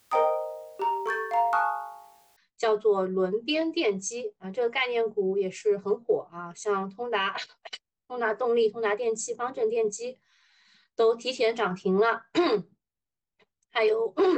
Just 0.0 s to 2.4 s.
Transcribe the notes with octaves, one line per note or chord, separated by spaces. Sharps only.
A#4 C5 D#5 G5 A#5 D#6
G4 A#5
A4 C#6 G6 A6
F5 A#5
G#5 A5 C#6 D#6 F6 F#6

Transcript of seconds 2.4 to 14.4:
叫做轮边电机啊，这个概念股也是很火啊，像通达、通达动力、通达电器、方正电机都提前涨停了，还有